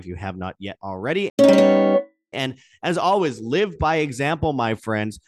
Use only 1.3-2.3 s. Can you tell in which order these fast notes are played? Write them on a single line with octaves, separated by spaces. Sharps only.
C#4 D#4 G3 C#5 B3